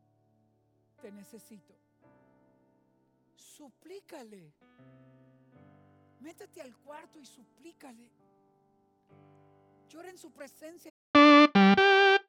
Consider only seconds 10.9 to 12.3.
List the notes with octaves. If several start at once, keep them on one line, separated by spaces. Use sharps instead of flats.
D4
G3
G4